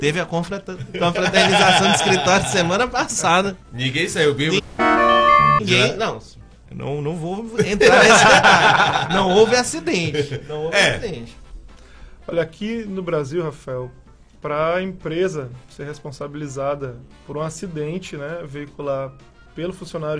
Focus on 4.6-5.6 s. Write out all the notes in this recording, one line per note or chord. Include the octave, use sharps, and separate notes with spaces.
A#3 D#4 F4 F#4 E5 F#5
D5 C#6 A6
C#6 D6 G7
C#6 D6 C7
D2